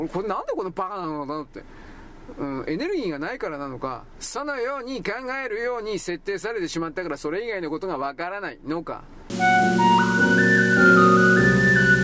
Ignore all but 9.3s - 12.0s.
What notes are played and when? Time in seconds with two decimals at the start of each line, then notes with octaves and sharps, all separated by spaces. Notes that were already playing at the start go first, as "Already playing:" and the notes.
Already playing: A#2 F#3 A3 C#4 F4
9.39 F#5
9.58 A#2 F#3 A3 C#4 F4
9.78 A#5
9.98 F#6
10.17 A#2 F#3 C4 F#4 A#4 F#6
10.38 A6
10.58 F#6
10.77 A#2 F#3 C4 F#4 A#4 F6
10.96 D#6
11.16 F#6
11.36 C2 C3 F#3 C4 F#4 A6
11.56 A6
11.76 F#6